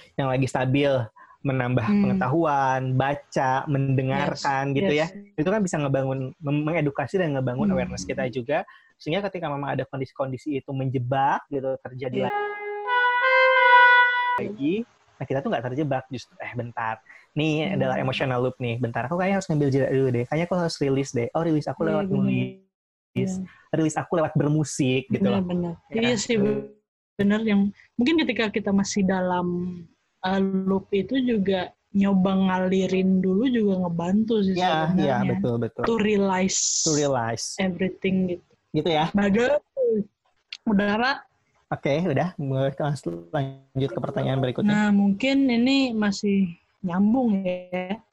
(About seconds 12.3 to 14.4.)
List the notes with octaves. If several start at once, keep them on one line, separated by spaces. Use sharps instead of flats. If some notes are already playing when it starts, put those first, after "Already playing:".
Already playing: G#4
B4
C5
B4